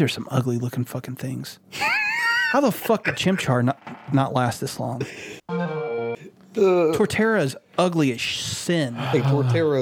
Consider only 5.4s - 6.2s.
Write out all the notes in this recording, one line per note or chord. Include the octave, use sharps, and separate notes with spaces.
F3 A#4
C5
D#3 A#4
D3
A#2
A#2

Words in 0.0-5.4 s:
are some ugly looking fucking things. How the fuck did Chimchar not, not last this long?